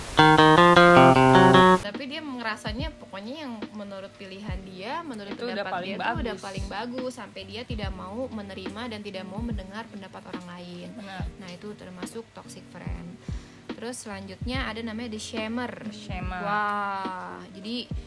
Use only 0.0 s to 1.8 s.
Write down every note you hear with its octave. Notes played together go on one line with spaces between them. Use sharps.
D#3
D#3
F3
F3
C3
C3
F#3
F#3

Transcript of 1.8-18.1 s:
Tapi dia ngerasanya pokoknya yang menurut pilihan dia, menurut Itu udah pendapat paling dia tuh udah bagus. paling bagus sampai dia tidak mau menerima dan tidak mau mendengar pendapat orang lain. benar Nah, itu termasuk toxic friend. Terus selanjutnya ada namanya the shamer. Shamer. Wah, jadi